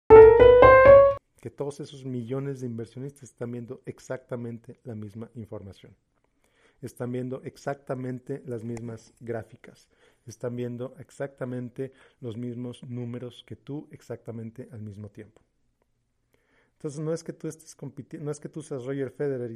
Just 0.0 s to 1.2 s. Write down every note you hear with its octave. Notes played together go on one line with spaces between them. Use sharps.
A4
A#4
B4
C5
C#5